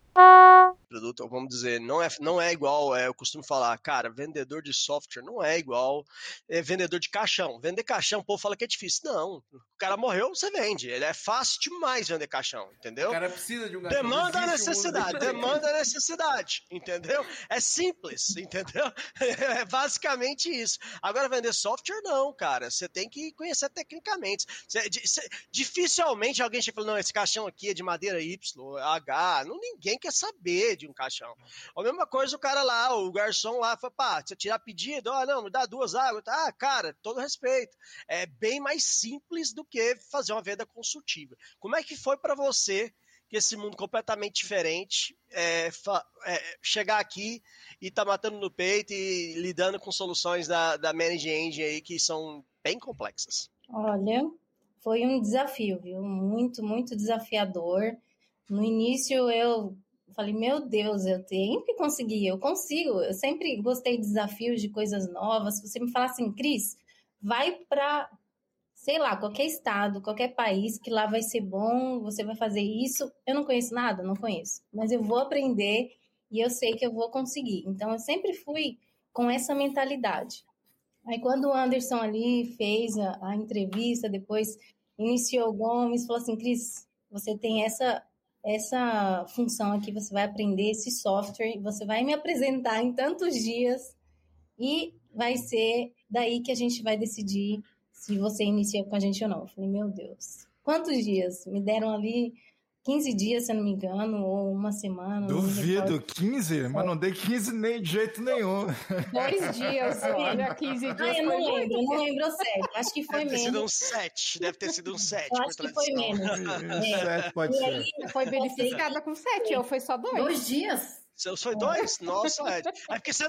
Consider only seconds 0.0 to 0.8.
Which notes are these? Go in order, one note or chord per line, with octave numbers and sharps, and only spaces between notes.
F#4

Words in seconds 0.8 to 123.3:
o produto, ou vamos dizer, não é, não é igual, é, eu costumo falar, cara, vendedor de software não é igual é, vendedor de caixão. Vender caixão, o povo fala que é difícil. Não, o cara morreu, você vende. Ele é fácil demais vender caixão, entendeu? O cara precisa de um caixão. Demanda a necessidade, demanda a necessidade, entendeu? É simples, entendeu? É basicamente isso. Agora, vender software, não, cara. Você tem que conhecer tecnicamente. Você, dificilmente alguém chega e fala, não, esse caixão aqui é de madeira Y, H. Não, ninguém quer saber de um caixão. A mesma coisa o cara lá, o garçom lá, fala, pá, você tirar pedido, ó, oh, não, me dá duas águas. Ah, cara, todo respeito. É bem mais simples do que fazer uma venda consultiva. Como é que foi para você que esse mundo completamente diferente é, é, chegar aqui e tá matando no peito e lidando com soluções da, da Manage Engine aí que são bem complexas? Olha, foi um desafio, viu? Muito, muito desafiador. No início eu falei, meu Deus, eu tenho que conseguir, eu consigo. Eu sempre gostei de desafios, de coisas novas. Se você me falar assim, Cris, vai para, sei lá, qualquer estado, qualquer país, que lá vai ser bom, você vai fazer isso. Eu não conheço nada, não conheço. Mas eu vou aprender e eu sei que eu vou conseguir. Então eu sempre fui com essa mentalidade. Aí quando o Anderson ali fez a, a entrevista, depois iniciou o Gomes, falou assim, Cris, você tem essa essa função aqui, você vai aprender esse software, você vai me apresentar em tantos dias e vai ser daí que a gente vai decidir se você inicia com a gente ou não. Eu falei, meu Deus, quantos dias? Me deram ali 15 dias, se eu não me engano, ou uma semana. Duvido, 15? Mas não dei 15 nem, de jeito nenhum. Dois dias, olha, 15 dias. Ah, eu não lembro, eu não lembro certo. Acho que foi deve menos. Deve ter sido um 7, deve ter sido um 7. Eu acho que foi menos. É. pode ser. Aí, foi beneficiada com 7, ou foi só dois? Dois dias? Seus foi dois? Nossa, Ed. É porque você é